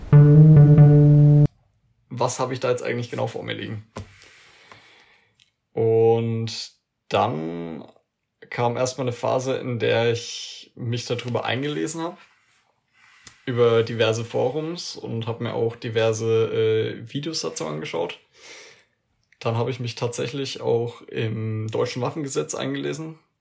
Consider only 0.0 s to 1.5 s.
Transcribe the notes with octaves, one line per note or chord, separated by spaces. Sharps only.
D3
D#3
D3
D3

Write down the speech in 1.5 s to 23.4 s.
was habe ich da jetzt eigentlich genau vor mir liegen. Und dann kam erstmal eine Phase, in der ich mich darüber eingelesen habe, über diverse Forums und habe mir auch diverse äh, Videos dazu angeschaut. Dann habe ich mich tatsächlich auch im deutschen Waffengesetz eingelesen